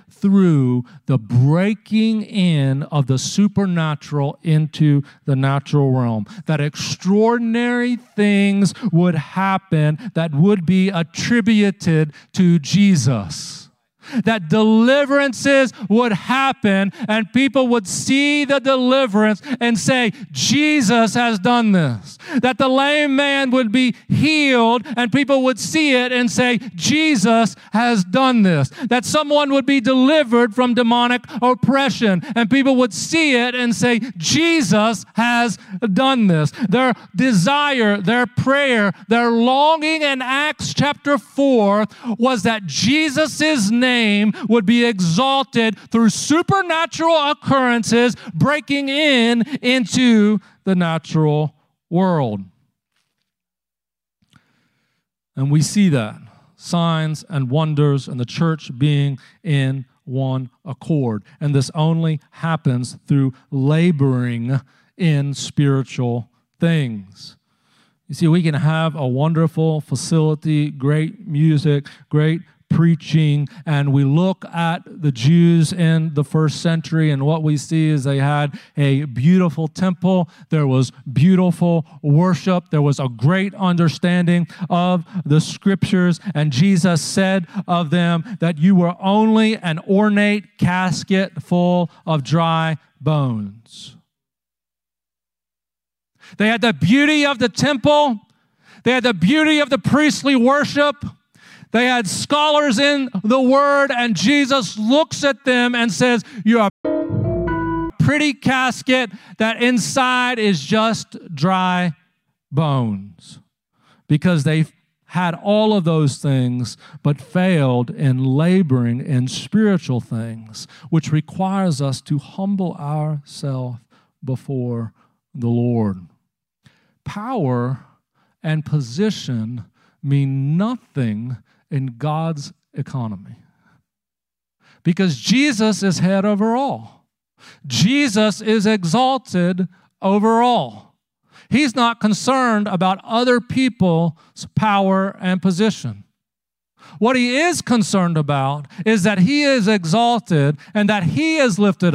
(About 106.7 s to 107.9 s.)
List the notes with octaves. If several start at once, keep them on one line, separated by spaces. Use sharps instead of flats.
D4 E4 A#4 C5 D#5
G#2 B2 E3 G#3
A#1 F4 E5
G#1 E4 B5 F#6